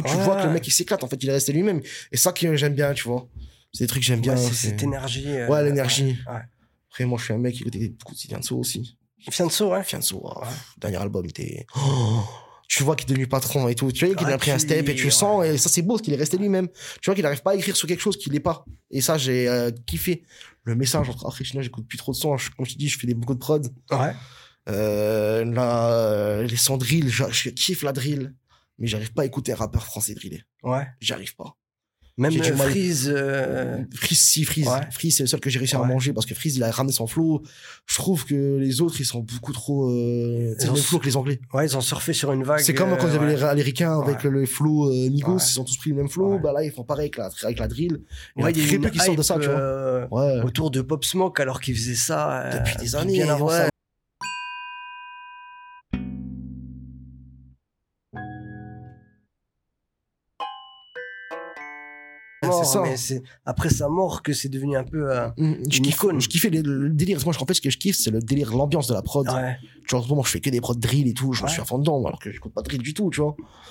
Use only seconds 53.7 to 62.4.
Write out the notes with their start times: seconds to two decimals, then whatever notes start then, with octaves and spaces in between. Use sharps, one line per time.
54.21 B5 G6 D#7 F7
55.93 C2 G3 B3
58.13 E1 G#2 F#5 G#6
60.40 G5 G#5 C6 F#7
60.95 B4 G6 A6 B6
61.31 E3 F3 C#5
61.56 D3 B6 C#7